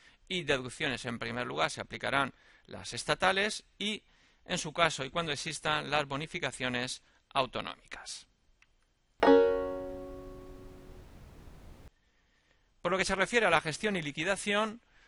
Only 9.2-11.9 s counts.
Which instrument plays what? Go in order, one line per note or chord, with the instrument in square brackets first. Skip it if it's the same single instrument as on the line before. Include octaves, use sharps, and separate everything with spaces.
[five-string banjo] C#4 F#4 A#4